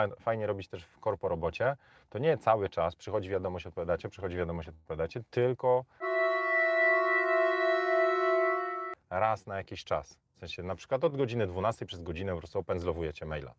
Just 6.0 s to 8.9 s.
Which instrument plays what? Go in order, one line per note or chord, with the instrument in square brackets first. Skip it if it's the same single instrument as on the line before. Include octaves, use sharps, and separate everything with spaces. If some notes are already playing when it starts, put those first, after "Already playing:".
[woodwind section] F4 F#4 E5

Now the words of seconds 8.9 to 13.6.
raz na jakiś czas. W sensie na przykład od godziny 12 przez godzinę po prostu opędzlowujecie maila